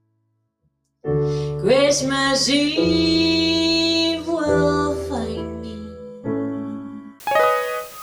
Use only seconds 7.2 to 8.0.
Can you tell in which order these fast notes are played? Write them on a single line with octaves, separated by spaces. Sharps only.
G#5 C#5 D#5 B4 D#6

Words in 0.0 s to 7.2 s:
Christmas Eve will find me